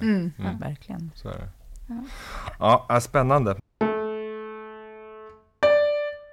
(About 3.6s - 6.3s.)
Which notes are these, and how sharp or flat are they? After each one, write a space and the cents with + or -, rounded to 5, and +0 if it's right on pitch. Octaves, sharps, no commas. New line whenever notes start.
A3 -25
D5 +0